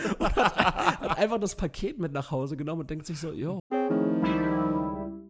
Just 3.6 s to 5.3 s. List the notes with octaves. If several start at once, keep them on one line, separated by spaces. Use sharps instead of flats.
C4 G#4 C#5
D#3 F3 A3 C4 E4
C#2 G3 E4 B5